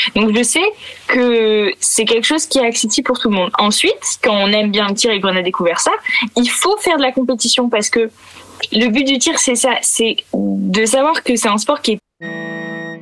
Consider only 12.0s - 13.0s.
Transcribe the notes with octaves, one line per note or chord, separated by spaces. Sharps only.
E3 G3 A3 A#6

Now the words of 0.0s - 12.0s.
Donc, je sais que c'est quelque chose qui est accessible pour tout le monde. Ensuite, quand on aime bien le tir et qu'on a découvert ça, il faut faire de la compétition parce que le but du tir, c'est ça, c'est de savoir que c'est un sport qui est